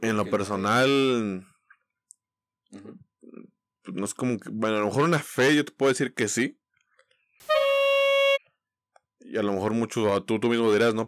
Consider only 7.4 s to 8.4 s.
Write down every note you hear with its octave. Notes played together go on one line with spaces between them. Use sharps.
D#5
C#5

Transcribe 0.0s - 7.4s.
En lo personal, no es como que, bueno, a lo mejor una fe yo te puedo decir que sí.